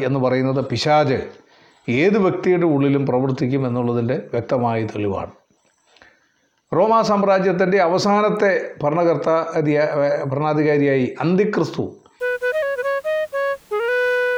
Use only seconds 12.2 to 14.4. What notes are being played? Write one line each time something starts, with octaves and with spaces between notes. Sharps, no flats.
B4
B4
D#5
C#5
B4
C#5
D#5
C#5
G#4
A#4
B4